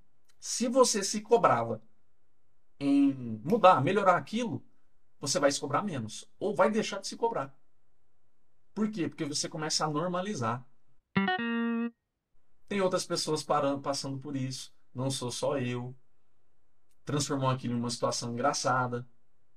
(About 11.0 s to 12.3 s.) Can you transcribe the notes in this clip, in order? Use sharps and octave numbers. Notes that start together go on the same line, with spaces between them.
G3
F#4
A#3